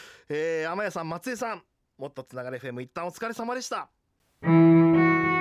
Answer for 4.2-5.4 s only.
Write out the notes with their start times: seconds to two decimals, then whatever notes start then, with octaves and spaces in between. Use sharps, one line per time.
4.45 E3
4.95 F#4